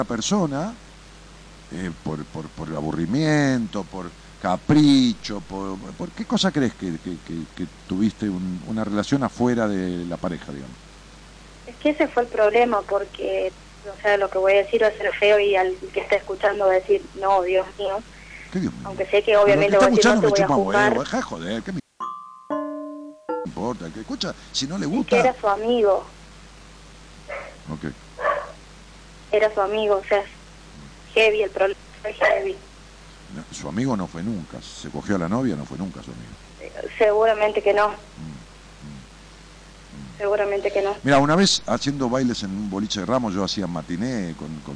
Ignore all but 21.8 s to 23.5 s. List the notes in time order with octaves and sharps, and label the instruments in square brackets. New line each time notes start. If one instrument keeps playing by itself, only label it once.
[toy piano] C6 D6 D#6
[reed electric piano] D4 [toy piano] D#5 C6
[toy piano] D#4 B4 A5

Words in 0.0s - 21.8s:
persona eh, por, por, el aburrimiento, por capricho, por, por qué cosa crees que, tuviste una relación afuera de la pareja, digamos? Es que ese fue el problema, porque o sea, lo que voy a decir va a ser feo y al que está escuchando va a decir, no, Dios mío. Aunque sé que obviamente voy a decir, no te voy a. Huevo, joder, ¿qué me